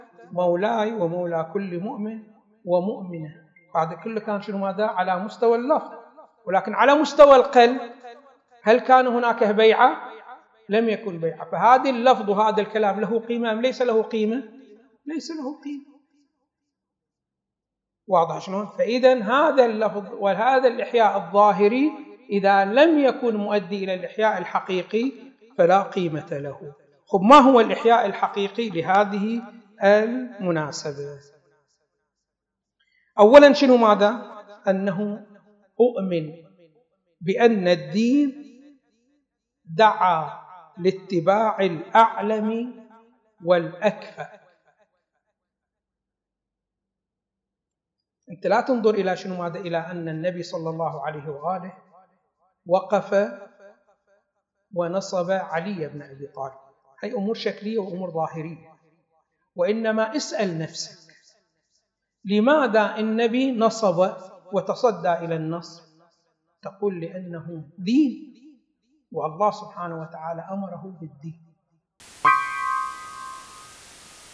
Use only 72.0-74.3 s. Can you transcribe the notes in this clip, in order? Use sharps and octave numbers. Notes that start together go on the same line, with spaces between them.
C6 C#6 D#6 G6 B6 D7